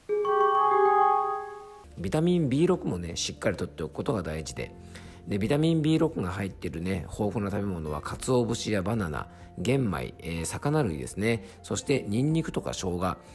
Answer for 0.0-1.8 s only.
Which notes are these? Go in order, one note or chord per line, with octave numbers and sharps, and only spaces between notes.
G#4
G4 C#6
C#6
G#4 C#6
G4
G5
C#6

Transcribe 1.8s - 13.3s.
ビタミン B6 もね、しっかりとっておくことが大事で、で、ビタミン B6 が入っているね、豊富な食べ物は、鰹節やバナナ、玄米、えー、魚類ですね。そして、ニンニクとか生姜。